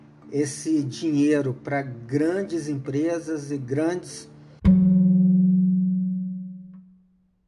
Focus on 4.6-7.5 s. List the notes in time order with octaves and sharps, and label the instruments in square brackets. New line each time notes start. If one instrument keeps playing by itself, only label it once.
[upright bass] E3 F#3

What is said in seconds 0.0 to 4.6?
esse dinheiro para grandes empresas e grandes